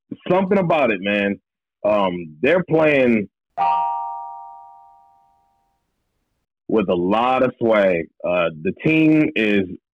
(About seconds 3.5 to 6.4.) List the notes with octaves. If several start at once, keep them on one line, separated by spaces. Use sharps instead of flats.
F5 G5 A#5 D6